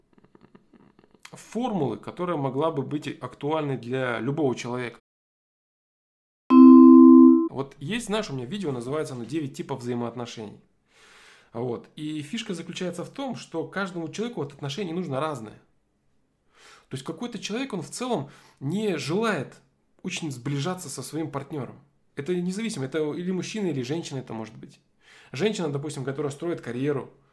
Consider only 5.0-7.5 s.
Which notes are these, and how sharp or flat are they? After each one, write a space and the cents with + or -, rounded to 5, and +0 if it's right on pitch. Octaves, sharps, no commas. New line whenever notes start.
C4 -20 E4 +0